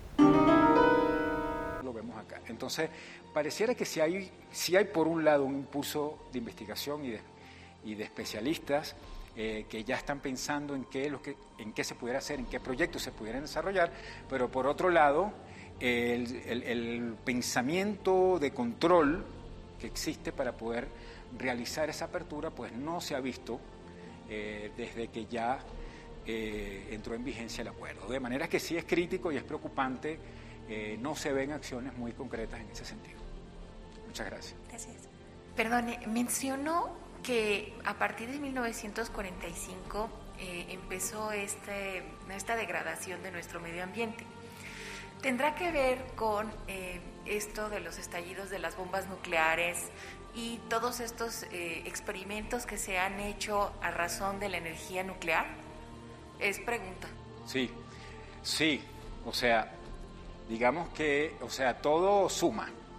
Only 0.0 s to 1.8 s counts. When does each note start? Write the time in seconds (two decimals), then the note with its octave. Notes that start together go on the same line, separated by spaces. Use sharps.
0.19 C3 D#3 G3 D4
0.33 D#4
0.47 E4
0.62 A#4
0.75 B4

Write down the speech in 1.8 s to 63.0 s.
lo vemos acá. Entonces, pareciera que si hay, si hay por un lado un impulso de investigación y de, y de especialistas, eh, que ya están pensando en qué, lo que, en qué se pudiera hacer, en qué proyectos se pudieran desarrollar, pero por otro lado, el, el pensamiento de control que existe para poder realizar esa apertura, pues no se ha visto eh, desde que ya eh, entró en vigencia el acuerdo. De manera que sí es crítico y es preocupante, eh, no se ven acciones muy concretas en ese sentido. Muchas gracias. Gracias. Perdone, mencionó que a partir de 1945 empezó este, esta degradación de nuestro medio ambiente. ¿Tendrá que ver con eh, esto de los estallidos de las bombas nucleares y todos estos eh, experimentos que se han hecho a razón de la energía nuclear? Es pregunta. Sí, sí, o sea, digamos que, o sea, todo suma